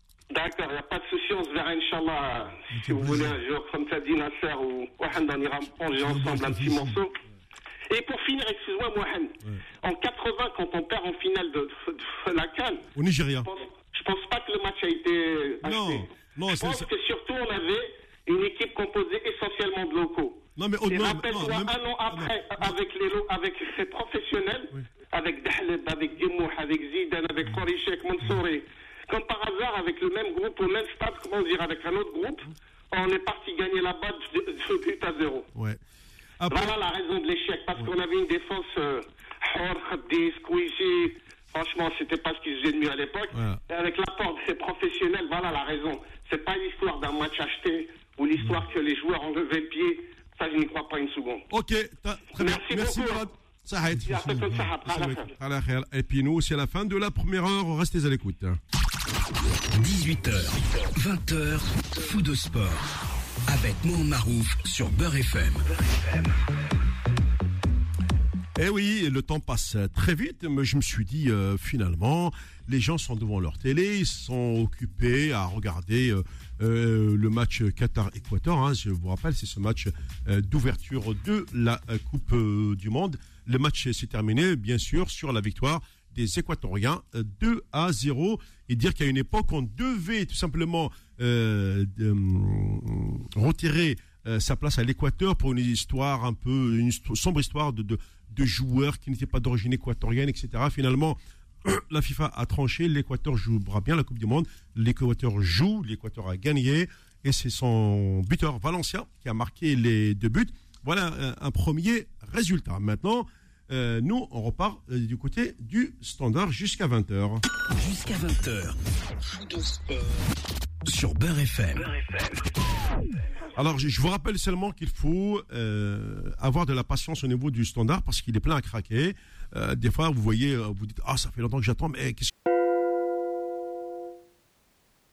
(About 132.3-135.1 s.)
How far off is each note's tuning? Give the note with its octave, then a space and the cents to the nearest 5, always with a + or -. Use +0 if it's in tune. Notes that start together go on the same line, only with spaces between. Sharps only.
F4 +0 B4 +20 F5 +10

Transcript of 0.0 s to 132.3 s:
D'accord, il n'y a pas de souci, on se verra, Inch'Allah, si vous voulez, un jour, comme ça dit Nasser ou Wahan, on ira manger ensemble un petit morceau. Et pour finir, excuse-moi, Mohamed, en 80, quand on perd en finale de, la Cannes, au Nigeria, je pense, je pense pas que le match a été acheté. Non. Non, je pense que surtout on avait une équipe composée essentiellement de locaux. Non, mais au rappelle-toi, un an après, avec les avec ces professionnels, avec Dahleb, avec Gemouh, avec Zidane, avec Khorichek, Mansouri, comme par hasard, avec le même groupe, au même stade, comment dire, avec un autre groupe, on est parti gagner la balle de, but à zéro. Ouais. Voilà la raison de l'échec, parce qu'on avait une défense euh, Squeezy, Franchement, c'était pas ce qu'ils faisaient de mieux à l'époque. Et avec l'apport de ces professionnels, voilà la raison. C'est pas l'histoire d'un match acheté ou l'histoire que les joueurs ont levé le pied. Ça, je n'y crois pas une seconde. Ok, très bien. Merci, beaucoup. Ça Et puis nous, c'est la fin de la première heure. Restez à l'écoute. 18h, 20h, fou de sport. Avec Mohamed Marouf sur Beurre FM. Beurre FM. Eh oui, le temps passe très vite, mais je me suis dit euh, finalement, les gens sont devant leur télé, ils sont occupés à regarder euh, euh, le match Qatar-Équateur. Hein, je vous rappelle, c'est ce match d'ouverture de la Coupe du Monde. Le match s'est terminé, bien sûr, sur la victoire des Équatoriens 2 à 0 et dire qu'à une époque on devait tout simplement retirer sa place à l'Équateur pour une histoire un peu une sombre histoire de, joueurs qui n'étaient pas d'origine équatorienne, etc. Finalement, la FIFA a tranché, l'Équateur jouera bien la Coupe du Monde, l'Équateur joue, l'Équateur a gagné, et c'est son buteur Valencia qui a marqué les deux buts. Voilà euh, un, premier résultat. Maintenant, euh, nous, on repart euh, du côté du standard jusqu'à 20h. Jusqu'à 20h. Sur Beurre FM. Alors, je, vous rappelle seulement qu'il faut euh, avoir de la patience au niveau du standard parce qu'il est plein à craquer. Euh, des fois, vous voyez, vous dites, ah, ça fait longtemps que j'attends, mais qu'est-ce